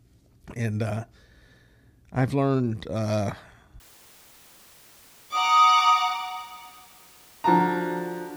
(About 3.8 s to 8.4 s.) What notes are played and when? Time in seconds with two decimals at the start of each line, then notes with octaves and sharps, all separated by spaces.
5.33 F#5 A#5 D6 D#6
7.44 D3 F3 F#4 A5 A#5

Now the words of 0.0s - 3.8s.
And uh, I've learned uh,